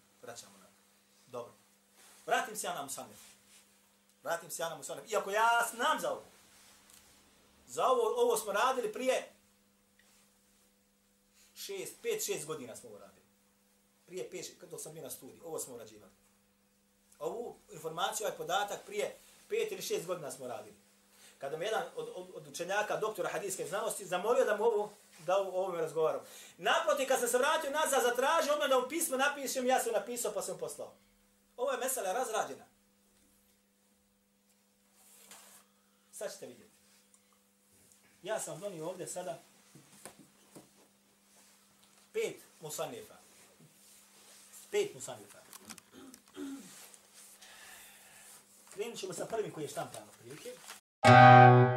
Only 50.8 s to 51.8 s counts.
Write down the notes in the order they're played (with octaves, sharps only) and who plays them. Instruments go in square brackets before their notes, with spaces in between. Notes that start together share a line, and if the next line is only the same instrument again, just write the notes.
[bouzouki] B2 C#4 [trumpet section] D#5 F#5 G5